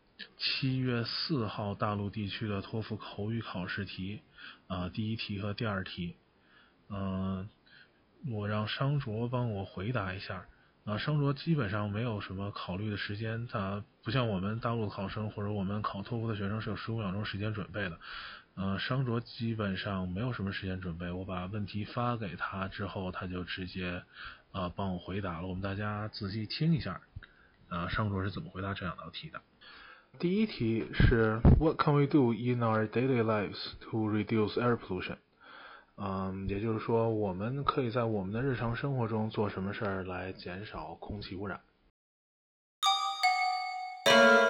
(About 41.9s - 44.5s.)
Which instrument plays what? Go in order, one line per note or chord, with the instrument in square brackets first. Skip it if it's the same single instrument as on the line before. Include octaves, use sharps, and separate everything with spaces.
[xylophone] G5 D6 D#6
F#5
[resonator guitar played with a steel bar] A3 A#3 [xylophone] C#5 E5 B5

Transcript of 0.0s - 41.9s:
七月四号大陆地区的托福口语考试题，啊，第一题和第二题，嗯，我让商卓帮我回答一下，啊，商卓基本上没有什么考虑的时间，他不像我们大陆的考生或者我们考托福的学生是有十五秒钟时间准备的。呃，商卓基本上没有什么时间准备，我把问题发给他之后，他就直接呃帮我回答了。我们大家仔细听一下，呃，商卓是怎么回答这两道题的。第一题是 What can we do in our daily lives to reduce air pollution？嗯，也就是说，我们可以在我们的日常生活中做什么事儿来减少空气污染？